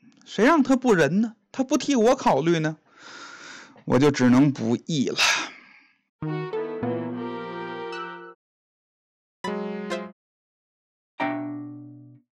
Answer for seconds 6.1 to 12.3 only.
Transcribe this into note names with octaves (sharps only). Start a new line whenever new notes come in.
D#3 F#4 A#4
D#3 B3 E4 A4
A#2 E3 F#3 A#3 B3 F4
F3 G4 A#4
E6 F#6
F#3 G#3 B5 A6
F4 C5 E5
B2 D4 C#5 E5 G5 A#5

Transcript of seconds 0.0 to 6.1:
谁让他不仁呢？他不替我考虑呢？我就只能不义了。